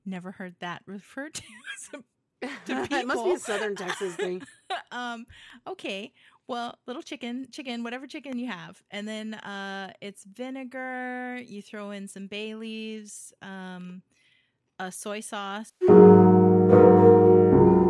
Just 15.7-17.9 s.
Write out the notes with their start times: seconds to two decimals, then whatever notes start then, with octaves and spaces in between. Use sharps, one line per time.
15.81 F#4
15.88 G#2 F#3 A#3 G#4
16.69 G#2 F#3 A#3 B4
16.97 A#4
17.24 F#4
17.51 C#2 C#3 F#3 F4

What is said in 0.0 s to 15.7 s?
never heard that referred to as a it must be a Southern Texas thing. um okay. Well little chicken chicken whatever chicken you have. And then uh it's vinegar. You throw in some bay leaves um a soy sauce.